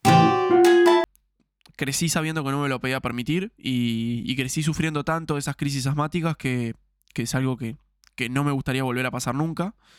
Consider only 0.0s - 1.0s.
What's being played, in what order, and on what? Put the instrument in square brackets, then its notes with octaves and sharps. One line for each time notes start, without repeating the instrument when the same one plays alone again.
[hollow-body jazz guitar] A2 C#3 E3 [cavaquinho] G4 C5 D5
[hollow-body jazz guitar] F#4
F4 F#5
[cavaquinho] G#4 G#5
E4 A5